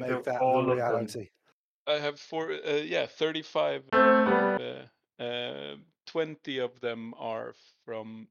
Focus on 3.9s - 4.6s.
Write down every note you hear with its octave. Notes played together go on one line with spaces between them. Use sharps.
A3 C4
G3 B3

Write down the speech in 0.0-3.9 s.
Make that all the of them. reality. I have four, uh, yeah, 35.